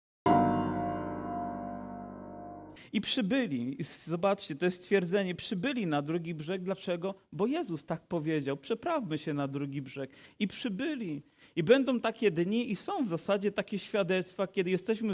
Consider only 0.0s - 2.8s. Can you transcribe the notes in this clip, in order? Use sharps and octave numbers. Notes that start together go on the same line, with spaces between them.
G1 D#3 F#3 F5 B5